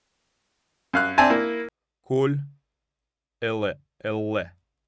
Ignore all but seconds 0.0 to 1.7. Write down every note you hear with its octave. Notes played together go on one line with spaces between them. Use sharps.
F#2 F5 F#6
C4 D4 E5 G#5 A5
A#3 E4